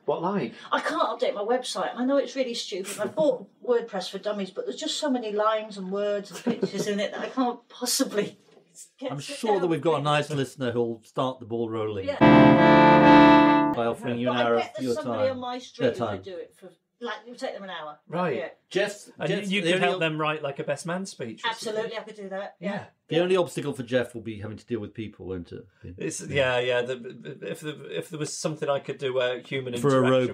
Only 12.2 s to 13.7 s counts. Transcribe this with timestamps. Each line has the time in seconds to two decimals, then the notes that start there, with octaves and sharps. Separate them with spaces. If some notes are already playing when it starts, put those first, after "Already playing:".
Already playing: D2 C3 F3 D4 E4
12.58 D2 D3 F3 D4 E4
13.03 D4 E4